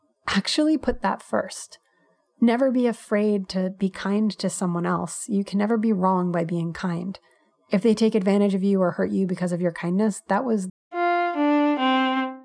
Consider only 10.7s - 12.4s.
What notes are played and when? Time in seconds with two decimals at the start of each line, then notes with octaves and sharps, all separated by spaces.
10.94 F4
11.36 D4
11.79 C4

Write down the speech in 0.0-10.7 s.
actually put that first. Never be afraid to be kind to someone else. You can never be wrong by being kind. If they take advantage of you or hurt you because of your kindness, that was